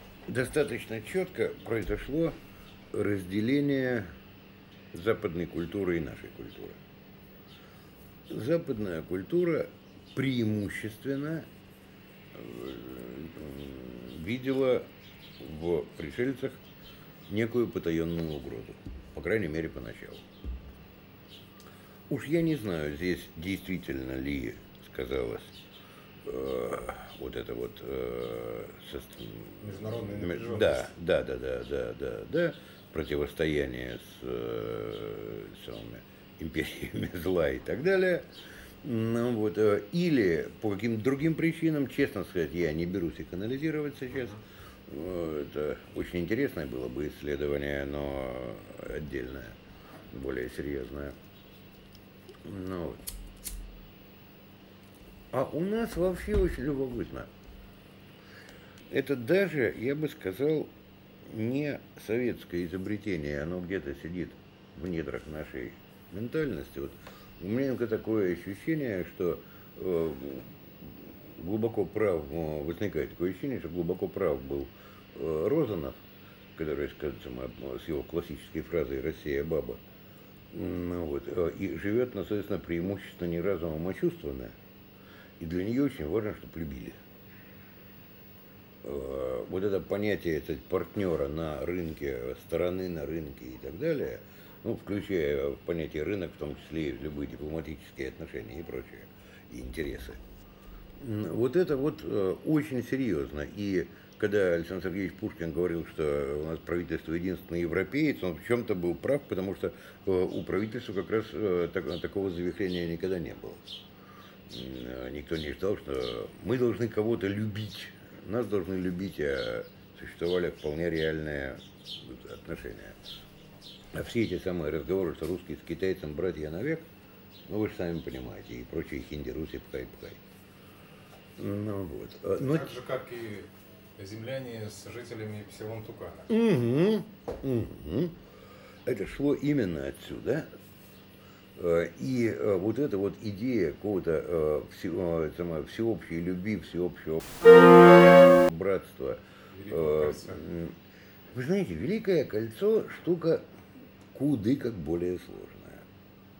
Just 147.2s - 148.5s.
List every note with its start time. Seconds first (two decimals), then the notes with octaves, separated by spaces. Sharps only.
147.44 F3 C4 A#4
147.84 C#5